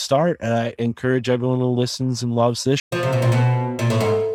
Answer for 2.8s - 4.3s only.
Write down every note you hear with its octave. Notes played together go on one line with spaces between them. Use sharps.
F3
C3
B2
A#2
B2
A#2
A2
G#2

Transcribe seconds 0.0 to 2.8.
start. And I encourage everyone who listens and loves this